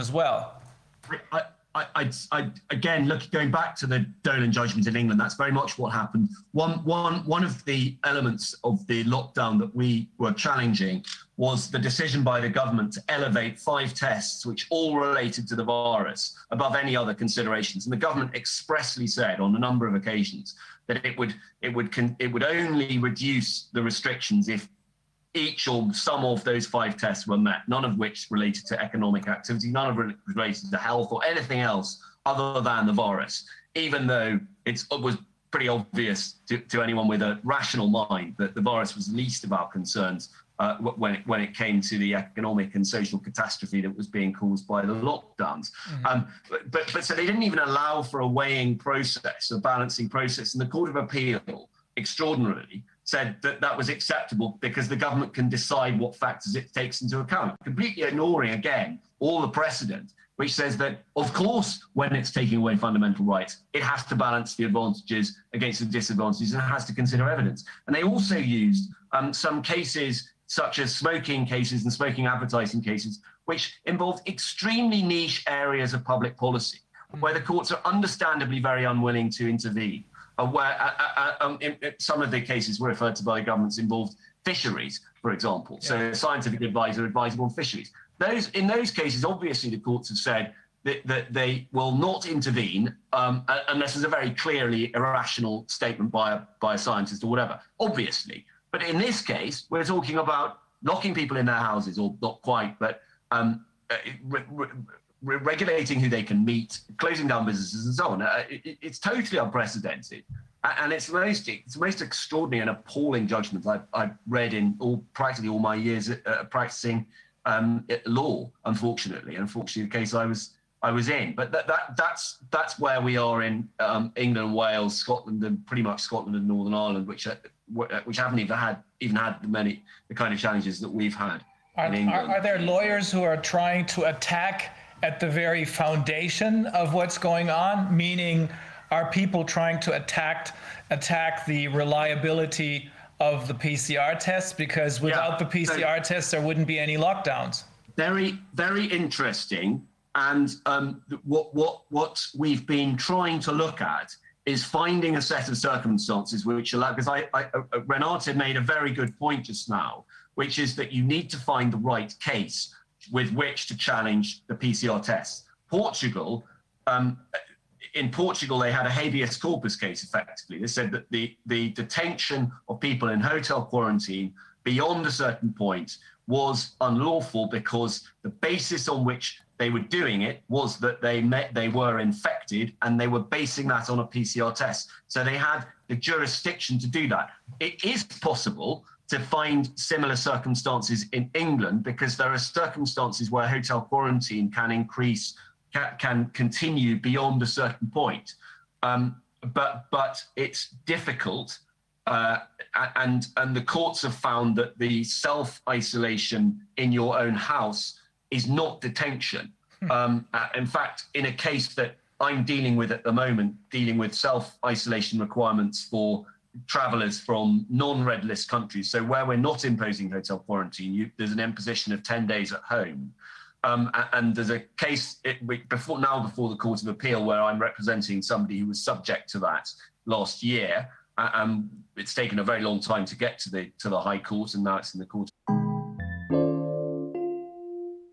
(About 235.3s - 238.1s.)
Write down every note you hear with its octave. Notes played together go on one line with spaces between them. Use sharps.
B2 D#3 G#3 G5 B5
F2 A6
D#3 C#4 F4 A4 C5 D5
F4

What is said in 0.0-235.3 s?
as well. I, I, I, I, again, look, going back to the Dolan judgment in England, that's very much what happened. One, one, one of the elements of the lockdown that we were challenging was the decision by the government to elevate five tests, which all related to the virus, above any other considerations. And the government expressly said on a number of occasions that it would, it would, it would only reduce the restrictions if each or some of those five tests were met, none of which related to economic activity, none of it related to health or anything else other than the virus, even though it was pretty obvious to, to anyone with a rational mind that the virus was least of our concerns uh, when, it, when it came to the economic and social catastrophe that was being caused by the lockdowns. Mm-hmm. Um, but, but so they didn't even allow for a weighing process, a balancing process. And the Court of Appeal, extraordinarily, said that that was acceptable because the government can decide what factors it takes into account, completely ignoring again all the precedent, which says that, of course, when it's taking away fundamental rights, it has to balance the advantages against the disadvantages and it has to consider evidence. And they also used um, some cases, such as smoking cases and smoking advertising cases, which involved extremely niche areas of public policy, where the courts are understandably very unwilling to intervene uh, where uh, uh, um, in, in some of the cases were referred to by governments involved fisheries, for example. Yeah. So scientific advisor advising on fisheries. Those in those cases, obviously, the courts have said that, that they will not intervene um, uh, unless there's a very clearly irrational statement by a, by a scientist or whatever, obviously. But in this case, we're talking about locking people in their houses, or not quite, but um, uh, re- re- re- regulating who they can meet, closing down businesses, and so on. Uh, it, it's totally unprecedented. And it's most it's the most extraordinary and appalling judgment I've, I've read in all practically all my years uh, practicing um, law. Unfortunately, unfortunately, the case I was I was in. But that, that that's that's where we are in um, England, Wales, Scotland, and pretty much Scotland and Northern Ireland, which are, which haven't even had even had the many the kind of challenges that we've had Are, are, are there lawyers who are trying to attack at the very foundation of what's going on? Meaning, are people trying to attack attack the reliability of the PCR tests? Because without the so- PCR tests, there wouldn't be any lockdowns. very very interesting and um, what what what we've been trying to look at is finding a set of circumstances which allow because I, I uh, Renate made a very good point just now which is that you need to find the right case with which to challenge the PCR tests Portugal um, in Portugal, they had a habeas corpus case effectively. They said that the, the detention of people in hotel quarantine beyond a certain point was unlawful because the basis on which they were doing it was that they met, they were infected and they were basing that on a PCR test. So they had the jurisdiction to do that. It is possible to find similar circumstances in England because there are circumstances where hotel quarantine can increase can, can continue beyond a certain point. Um, but but it's difficult, uh, and and the courts have found that the self isolation in your own house is not detention. Um, uh, in fact, in a case that I'm dealing with at the moment, dealing with self isolation requirements for travelers from non-red list countries. So where we're not imposing hotel quarantine, you, there's an imposition of 10 days at home. Um, and there's a case it, before now before the Court of Appeal where I'm representing somebody who was subject to that last year. Um, it's taken a very long time to get to the to the High Court, and now it's in the Court